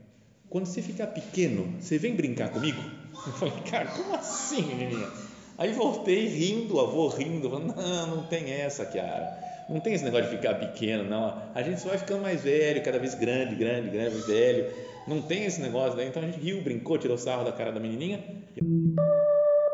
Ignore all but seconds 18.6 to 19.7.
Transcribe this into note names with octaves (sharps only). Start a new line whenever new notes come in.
E3
D5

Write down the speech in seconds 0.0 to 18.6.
Quando você ficar pequeno, você vem brincar comigo? Eu falei, cara, como assim, menina? Aí voltei rindo, o avô rindo, falando, não, não tem essa, Kiara. Não tem esse negócio de ficar pequeno, não. A gente só vai ficando mais velho, cada vez grande, grande, grande, velho. Não tem esse negócio. Né? Então a gente riu, brincou, tirou sarro da cara da menininha e